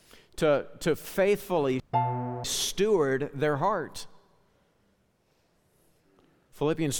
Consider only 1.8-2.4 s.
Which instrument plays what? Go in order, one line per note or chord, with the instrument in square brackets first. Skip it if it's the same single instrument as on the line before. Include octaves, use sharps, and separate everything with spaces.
[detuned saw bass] B2 [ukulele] F5 A5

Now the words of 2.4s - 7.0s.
steward their heart? Philippians